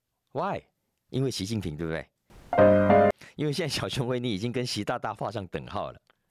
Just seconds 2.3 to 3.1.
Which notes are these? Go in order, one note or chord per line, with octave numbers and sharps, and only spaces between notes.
F5
G2 C5 D#5
G#3 D5 F5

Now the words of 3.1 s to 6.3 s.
因为现在小熊维尼已经跟习大大画上等号了。